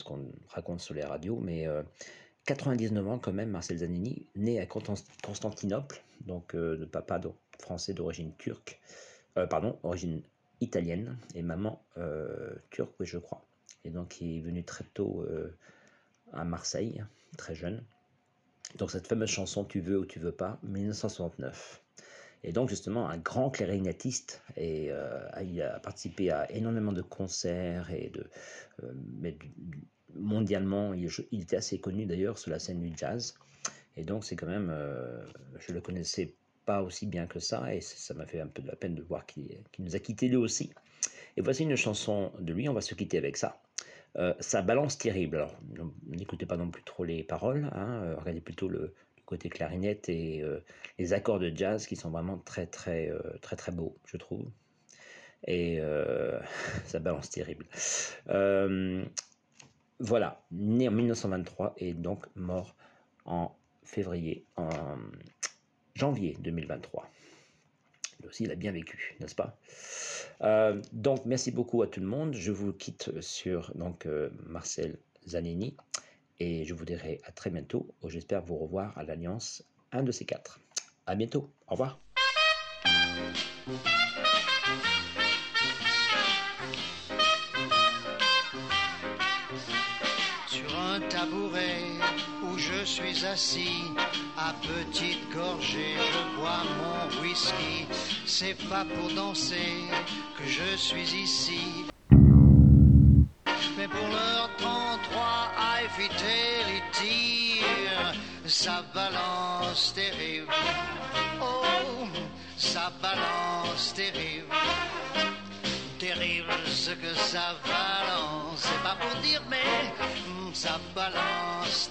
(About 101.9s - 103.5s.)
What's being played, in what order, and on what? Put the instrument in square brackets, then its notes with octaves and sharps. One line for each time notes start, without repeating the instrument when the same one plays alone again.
[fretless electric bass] D#1 C#2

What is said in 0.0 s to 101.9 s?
ce qu'on raconte sur les radios, mais... euh, 99 ans quand même, Marcel Zanini, né à Constan- Constantinople, donc de papa français d'origine turque, pardon, origine italienne, et maman turque, oui, je crois. Et donc il est venu très tôt à Marseille, très jeune. Donc cette fameuse chanson Tu veux ou tu veux pas, 1969. Et donc justement un grand clarinettiste et euh, il a participé à énormément de concerts et de euh, mais mondialement il, était assez connu d'ailleurs sur la scène du jazz et donc c'est quand même euh, je le connaissais pas aussi bien que ça et ça m'a fait un peu de la peine de voir qu'il nous a quitté lui aussi. Et voici une chanson de lui, on va se quitter avec ça. Euh, ça balance terrible. N'écoutez pas non plus trop les paroles, hein, euh, regardez plutôt le, côté clarinette et euh, les accords de jazz qui sont vraiment très très euh, très très beaux, je trouve. Et ça balance terrible. Voilà, né en 1923 et donc mort en février, en janvier 2023. Lui aussi, il a bien vécu, n'est-ce pas? Euh, Donc, merci beaucoup à tout le monde. Je vous quitte sur donc euh, Marcel Zanini et je vous dirai à très bientôt. Oh, J'espère vous revoir à l'Alliance, un de ces quatre. À bientôt. Au revoir. sur un tabouret où je suis assis. À petite gorgée, je bois mon whisky. C'est pas pour danser que je suis ici,